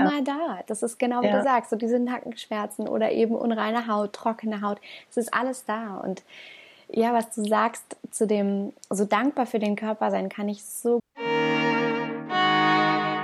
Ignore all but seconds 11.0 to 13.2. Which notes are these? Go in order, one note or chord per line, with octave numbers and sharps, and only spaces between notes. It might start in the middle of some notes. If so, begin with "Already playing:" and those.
D#3 A#3 C#4 A#4
D#3 G#3 D#4 F#4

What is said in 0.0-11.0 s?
immer da. Das ist genau wie ja. du sagst, so diese Nackenschmerzen oder eben unreine Haut, trockene Haut. Es ist alles da. Und ja, was du sagst zu dem so dankbar für den Körper sein, kann ich so